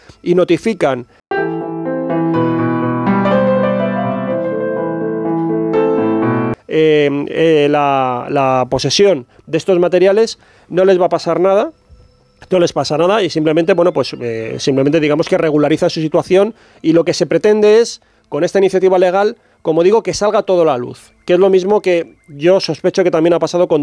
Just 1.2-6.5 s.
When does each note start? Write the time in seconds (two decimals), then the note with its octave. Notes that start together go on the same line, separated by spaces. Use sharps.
1.31 G4
1.37 E3 A4
1.61 E3
1.85 C4
2.10 E3
2.34 B2 B4
2.59 B2
2.82 B2
3.07 G3
3.25 D5
3.31 G3 C5
3.47 C5
3.56 B3
3.63 D5
3.79 B3 E5
3.96 F5
4.04 C3
4.12 E5
4.28 E3 C5
4.44 C5
4.52 A3
4.60 C5
4.76 E3 B4
5.01 A3
5.25 E3
5.49 A3
5.73 C4 A4
5.98 A2
6.22 B2